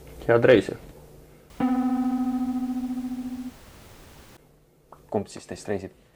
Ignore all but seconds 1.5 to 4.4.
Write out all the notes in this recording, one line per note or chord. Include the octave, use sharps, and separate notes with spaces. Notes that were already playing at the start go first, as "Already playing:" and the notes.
B3 C4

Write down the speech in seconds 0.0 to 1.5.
head reisi.